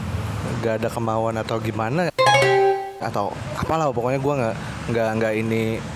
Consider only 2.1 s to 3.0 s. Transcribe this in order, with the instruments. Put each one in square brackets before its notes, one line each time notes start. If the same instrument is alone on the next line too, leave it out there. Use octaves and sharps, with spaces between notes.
[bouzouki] C5
G#5
C#5
G4